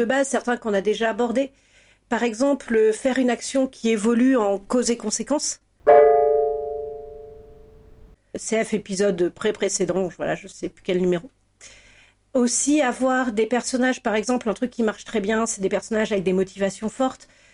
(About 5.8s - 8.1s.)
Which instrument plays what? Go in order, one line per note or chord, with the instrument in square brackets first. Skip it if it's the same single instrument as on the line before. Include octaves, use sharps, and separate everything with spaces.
[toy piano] G#4 A4 D5 F5 G#5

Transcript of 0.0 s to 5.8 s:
base, certains qu'on a déjà abordés. Par exemple, faire une action qui évolue en cause et conséquence.